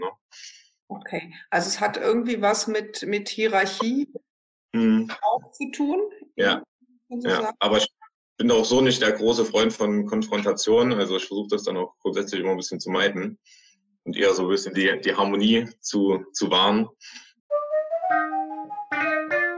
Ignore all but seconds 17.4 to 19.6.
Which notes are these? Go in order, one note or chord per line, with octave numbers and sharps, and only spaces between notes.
D5
D#5
E5
F#5
D#4 F5
G5
G#5
G#5
D4 G#5
D#4 E5
D#5
F4 D5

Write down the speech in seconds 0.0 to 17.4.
Ne? Okay, also es hat irgendwie was mit, mit Hierarchie hm. auch zu tun? Ja, ja. aber ich, bin auch so nicht der große Freund von Konfrontation. Also ich versuche das dann auch grundsätzlich immer ein bisschen zu meiden und eher so ein bisschen die, die Harmonie zu, zu wahren.